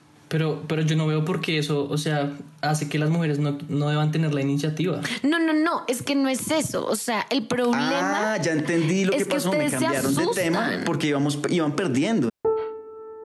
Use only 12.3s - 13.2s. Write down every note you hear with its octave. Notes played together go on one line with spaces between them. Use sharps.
A4